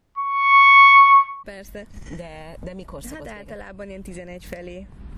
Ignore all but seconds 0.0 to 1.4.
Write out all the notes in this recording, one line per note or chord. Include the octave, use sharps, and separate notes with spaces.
C#6